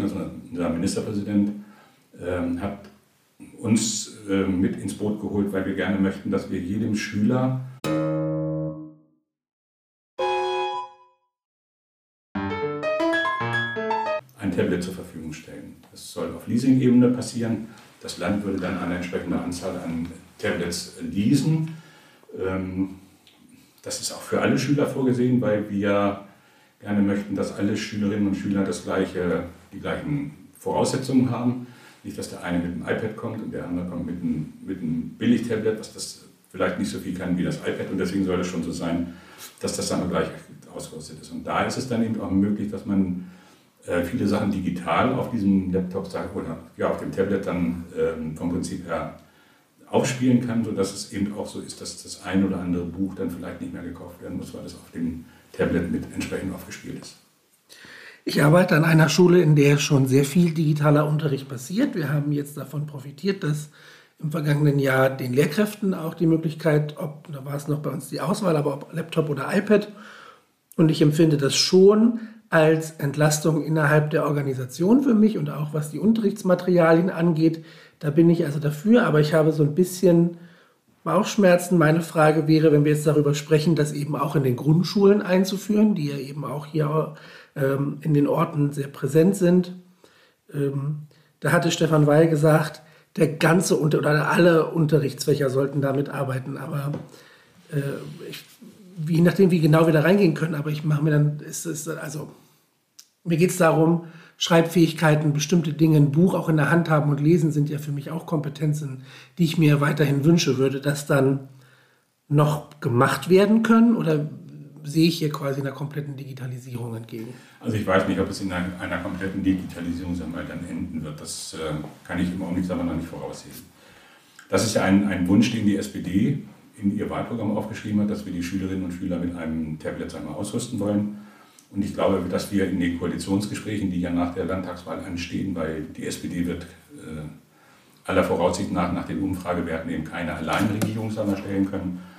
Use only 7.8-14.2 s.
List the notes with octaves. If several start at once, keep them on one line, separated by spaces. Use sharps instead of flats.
D#2
F#4 C5 G#5 B5
G2
A4
D3
D#5
E4
G#6
C6
A#2
G#6
A3
A5
D#5